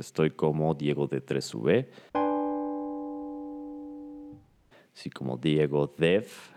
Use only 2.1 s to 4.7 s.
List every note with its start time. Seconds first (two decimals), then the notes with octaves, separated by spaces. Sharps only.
2.15 D4 B4 G5 G#5 C6